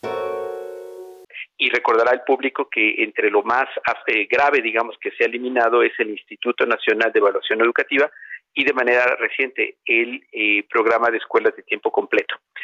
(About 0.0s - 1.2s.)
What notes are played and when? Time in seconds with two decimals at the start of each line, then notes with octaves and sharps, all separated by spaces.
0.03 F#4 A4 A#4 C5 C#5 E5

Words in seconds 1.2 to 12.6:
Y recordará el público que entre lo más eh, grave, digamos, que se ha eliminado es el Instituto Nacional de Evaluación Educativa, y de manera reciente el eh, programa de escuelas de tiempo completo.